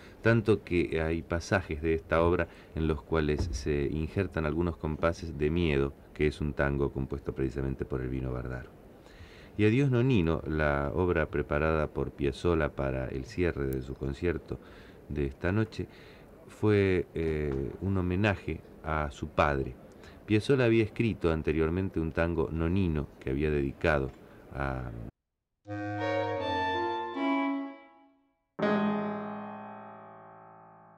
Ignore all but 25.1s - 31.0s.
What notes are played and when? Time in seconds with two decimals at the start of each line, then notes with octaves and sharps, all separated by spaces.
25.67 G#2
25.98 A#4 C#5
26.37 F#2 A#3 A5
26.74 F4
27.15 C#4 E4
28.59 A1 G#3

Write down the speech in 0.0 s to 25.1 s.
tanto que hay pasajes de esta obra en los cuales se injertan algunos compases de Miedo, que es un tango compuesto precisamente por el vino Bardaro. Y Adiós Nonino, la obra preparada por Piazzolla para el cierre de su concierto de esta noche, fue eh, un homenaje a su padre. Piazzolla había escrito anteriormente un tango nonino que había dedicado a,